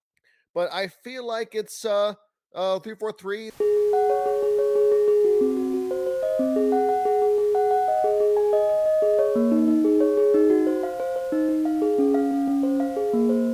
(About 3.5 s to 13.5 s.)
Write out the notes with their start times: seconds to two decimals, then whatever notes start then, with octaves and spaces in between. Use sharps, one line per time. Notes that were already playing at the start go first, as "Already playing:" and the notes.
3.60 G#4
3.77 G#4
3.93 F#5
4.10 C#5
4.26 G#4
4.42 G#4
4.59 C#5
4.75 G#4
4.92 G#4
5.08 G#4
5.25 F#4
5.41 C4
5.57 F#4
5.73 F#4
5.91 C5
6.06 C5
6.23 D#5
6.39 C4
6.56 G#4
6.72 F#5
6.89 F#5
7.05 G#4
7.22 G#4
7.38 G#4
7.55 F#5
7.71 F#5
7.88 D#5
8.04 G#4
8.20 G#4
8.37 G#5
8.53 D#5
8.70 D#5
8.86 D#5
9.02 G#4
9.19 C#5
9.35 A#3
9.51 D#4
9.68 D#4
9.84 G#4
10.00 C#5
10.17 G#4
10.34 D#4
10.50 F#4
10.67 C5
10.83 F5
11.00 C5
11.16 C5
11.32 D#4
11.49 D#4
11.65 F5
11.82 G#4
11.98 C#4
12.14 F5
12.31 C#4
12.48 C#4
12.63 C5
12.80 F5
12.96 G#4
13.13 A#3
13.29 C5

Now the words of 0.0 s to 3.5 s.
But I feel like it's uh, uh, three four three.